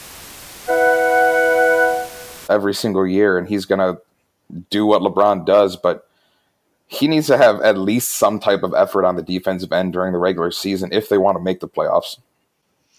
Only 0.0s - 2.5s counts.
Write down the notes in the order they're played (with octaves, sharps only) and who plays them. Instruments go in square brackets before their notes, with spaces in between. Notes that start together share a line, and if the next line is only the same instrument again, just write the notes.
[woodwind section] E4 B4 F#5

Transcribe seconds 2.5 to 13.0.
every single year, and he's going to do what LeBron does, but he needs to have at least some type of effort on the defensive end during the regular season if they want to make the playoffs.